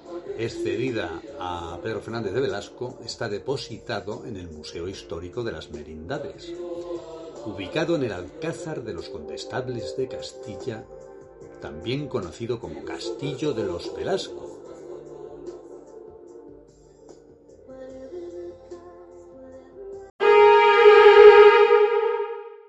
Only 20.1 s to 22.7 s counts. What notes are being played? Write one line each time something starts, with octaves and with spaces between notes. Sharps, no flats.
G#4 A#4